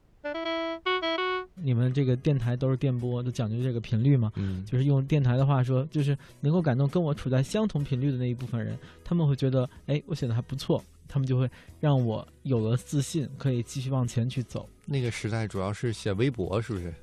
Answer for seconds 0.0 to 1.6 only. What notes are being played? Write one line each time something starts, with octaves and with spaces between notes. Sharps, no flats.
D4
E4
E4
F#4
E4
F#4